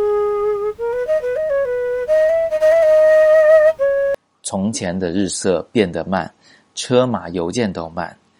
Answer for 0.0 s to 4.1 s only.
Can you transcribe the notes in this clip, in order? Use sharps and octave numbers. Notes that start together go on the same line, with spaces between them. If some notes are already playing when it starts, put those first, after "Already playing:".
Already playing: G#4
A#4
B4
D#5
B4
D#5
C#5
B4
D#5
E5
D#5
D#5
E5
D#5
C#5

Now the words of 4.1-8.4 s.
从前的日色变得慢，车马邮件都慢，